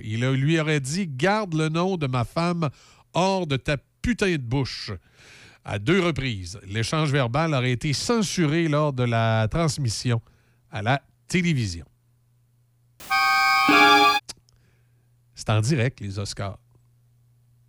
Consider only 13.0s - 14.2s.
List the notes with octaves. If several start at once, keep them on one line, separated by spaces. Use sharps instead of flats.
G5 C#6 D#6
D4 G#4 F5 G#5 D6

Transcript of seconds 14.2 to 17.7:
C'est en direct, les Oscars.